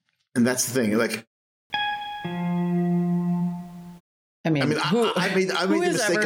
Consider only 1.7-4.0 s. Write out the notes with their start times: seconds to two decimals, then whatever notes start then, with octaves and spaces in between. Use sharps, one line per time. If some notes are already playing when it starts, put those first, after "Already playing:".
1.74 G#5
2.25 F3